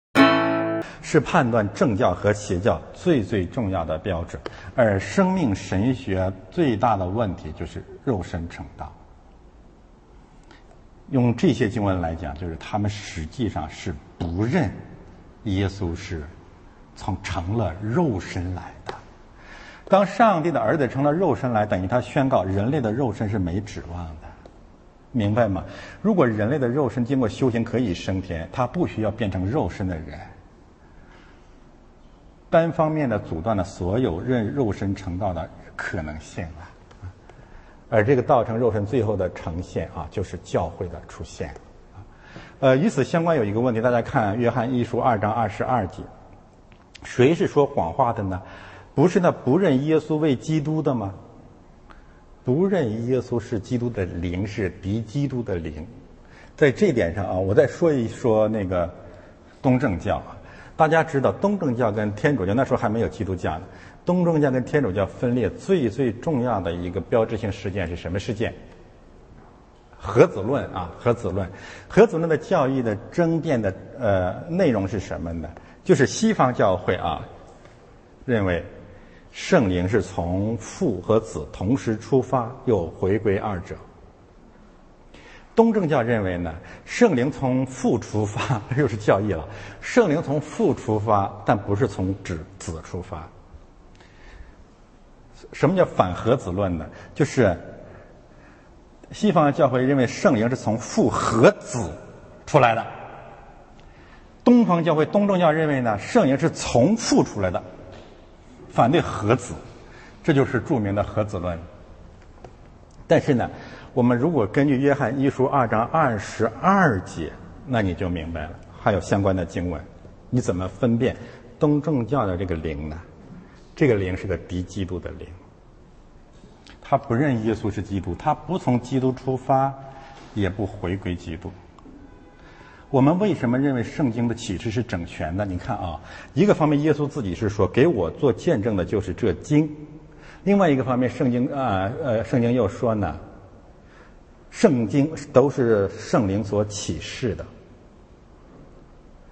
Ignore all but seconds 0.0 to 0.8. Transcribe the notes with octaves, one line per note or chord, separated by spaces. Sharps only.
A2 E3 A3 C#4